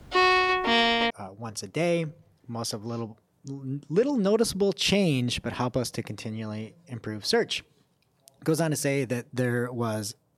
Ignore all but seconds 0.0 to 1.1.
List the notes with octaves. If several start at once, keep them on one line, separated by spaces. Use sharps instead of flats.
F#4
A#3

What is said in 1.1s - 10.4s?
uh, once a day. Most of little, little noticeable change, but help us to continually improve search. Goes on to say that there was